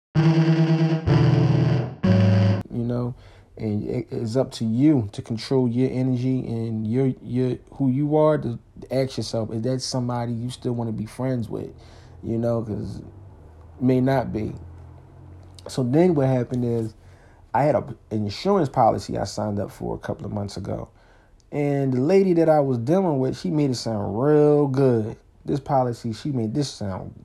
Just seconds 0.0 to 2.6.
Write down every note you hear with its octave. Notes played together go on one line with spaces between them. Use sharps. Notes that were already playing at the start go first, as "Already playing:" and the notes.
D#3 E3
F2 B2 D3 E3
G#2 F#3